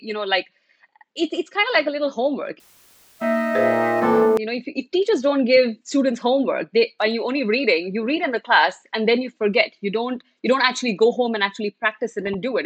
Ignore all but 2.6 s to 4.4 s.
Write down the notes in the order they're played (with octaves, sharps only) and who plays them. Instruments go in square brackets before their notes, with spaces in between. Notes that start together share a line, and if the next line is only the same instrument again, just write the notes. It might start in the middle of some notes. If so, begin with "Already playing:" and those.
[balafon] A#3 [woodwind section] D#4 D#5 E5
[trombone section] A#2 [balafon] G#4 B4 C5
[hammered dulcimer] A2 C4 D4 [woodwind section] E3 A4 [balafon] A#3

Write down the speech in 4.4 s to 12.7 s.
You know if, if teachers don't give students homework they are you only reading? You read in the class and then you forget. You don't you don't actually go home and actually practice it and do it.